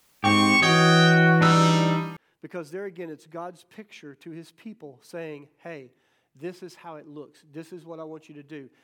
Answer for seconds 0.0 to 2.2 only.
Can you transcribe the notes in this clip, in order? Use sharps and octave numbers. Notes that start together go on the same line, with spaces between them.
G#2 C4 G4 C#6
E3 F#4 C#5 D#5 G5
G3 D4 D#4 E6